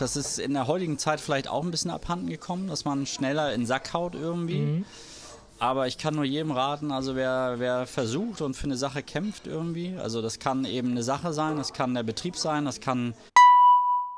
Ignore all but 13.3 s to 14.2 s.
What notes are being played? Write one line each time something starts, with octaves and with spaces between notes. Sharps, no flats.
B5